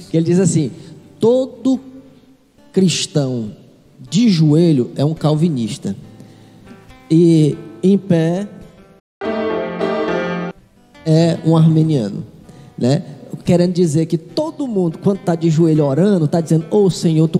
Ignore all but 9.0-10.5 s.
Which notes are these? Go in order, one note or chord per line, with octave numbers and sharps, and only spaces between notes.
A3 D#4 G4
F3
A3 D#4 G4
F3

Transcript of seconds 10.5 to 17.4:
é um armeniano, né? Querendo dizer que todo mundo, quando está de joelho orando, está dizendo: Ô Senhor, tu